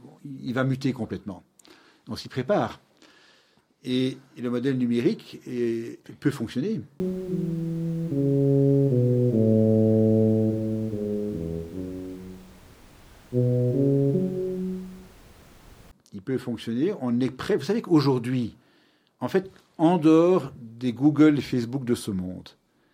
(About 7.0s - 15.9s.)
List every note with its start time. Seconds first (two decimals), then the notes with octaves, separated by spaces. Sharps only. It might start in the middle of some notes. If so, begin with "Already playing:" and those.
Already playing: F#3
7.30 E3
8.11 C#3
8.91 B2
9.32 A2
10.52 A2
10.92 G#2
11.32 E2
11.73 F#2
13.33 B2
13.73 C#3
14.14 F#3